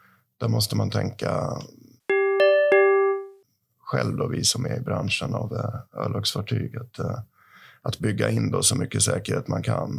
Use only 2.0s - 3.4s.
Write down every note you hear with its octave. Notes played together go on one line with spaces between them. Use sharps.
G4
D5
G4